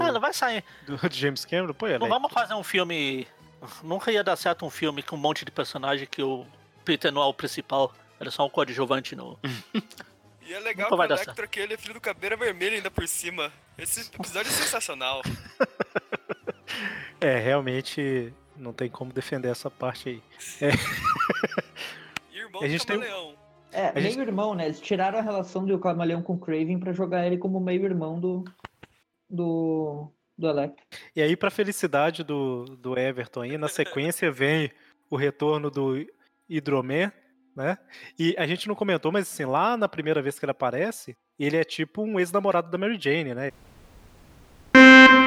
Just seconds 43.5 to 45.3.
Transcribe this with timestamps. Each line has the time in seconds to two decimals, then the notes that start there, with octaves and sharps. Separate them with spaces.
44.75 C4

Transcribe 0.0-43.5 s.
Ah, não vai sair. Do James Cameron? Pô, é Não vamos fazer um filme. Nunca ia dar certo um filme com um monte de personagem que o Peter não é o principal. Era só um coadjuvante no. E é legal que o Electro aqui ele é filho do Cabeira Vermelha ainda por cima. Esse episódio é sensacional. é, realmente não tem como defender essa parte aí. É. Irmão a gente do Camaleão. Tem... É, meio gente... irmão, né? Eles tiraram a relação do Camaleão com o Craven pra jogar ele como meio irmão do. do. Do Electro. E aí, pra felicidade do, do Everton aí, na sequência vem o retorno do Hidroman, né? E a gente não comentou, mas assim, lá na primeira vez que ele aparece, ele é tipo um ex-namorado da Mary Jane, né?